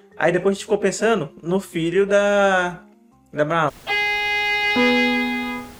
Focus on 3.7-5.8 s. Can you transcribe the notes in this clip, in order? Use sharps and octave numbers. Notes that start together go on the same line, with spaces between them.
G#4
B3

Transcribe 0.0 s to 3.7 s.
Aí depois a gente ficou pensando no filho da. Da Brown.